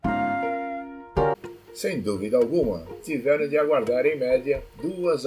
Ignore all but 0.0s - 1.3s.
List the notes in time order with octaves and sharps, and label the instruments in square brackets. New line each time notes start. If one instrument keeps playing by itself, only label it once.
[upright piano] G1 G#2 [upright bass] C#4 [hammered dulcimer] F4 A#5 [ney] F5
[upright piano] A#4
[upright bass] D3 [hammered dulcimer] F#3 C#4 F4 [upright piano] G4 D5 [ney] A#4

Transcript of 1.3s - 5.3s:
sem dúvida alguma, tiveram de aguardar em média duas